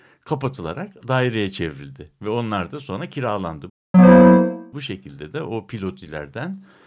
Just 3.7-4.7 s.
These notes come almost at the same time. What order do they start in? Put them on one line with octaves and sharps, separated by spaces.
F#3 B3 C5 E4 A#3